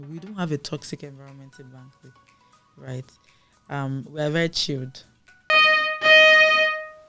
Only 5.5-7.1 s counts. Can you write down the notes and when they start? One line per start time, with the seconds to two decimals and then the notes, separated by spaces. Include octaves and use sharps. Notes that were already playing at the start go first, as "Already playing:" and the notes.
Already playing: D#5
6.03 D#5